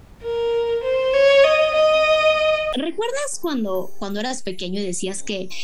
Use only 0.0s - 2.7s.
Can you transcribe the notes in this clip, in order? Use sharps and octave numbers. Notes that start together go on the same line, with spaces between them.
A#4
C5
C#5
D#5
D#5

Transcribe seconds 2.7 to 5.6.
¿Recuerdas cuando, cuando eras pequeño y decías que,